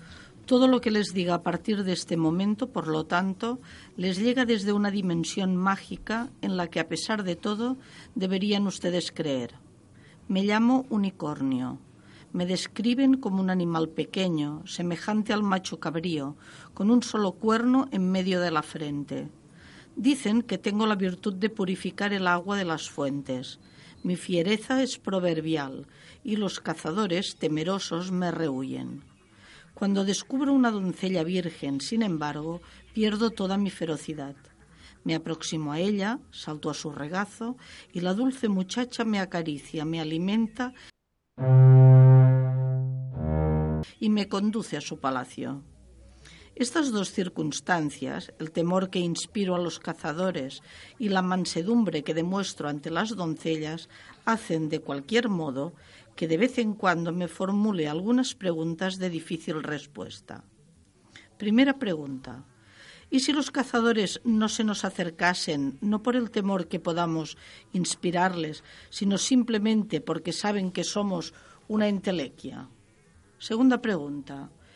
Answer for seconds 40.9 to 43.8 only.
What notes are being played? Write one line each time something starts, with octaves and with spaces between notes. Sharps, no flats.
C3
D#2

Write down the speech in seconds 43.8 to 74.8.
y me conduce a su palacio. Estas dos circunstancias, el temor que inspiro a los cazadores y la mansedumbre que demuestro ante las doncellas, hacen de cualquier modo que de vez en cuando me formule algunas preguntas de difícil respuesta. Primera pregunta. ¿Y si los cazadores no se nos acercasen, no por el temor que podamos inspirarles, sino simplemente porque saben que somos una entelequia? Segunda pregunta.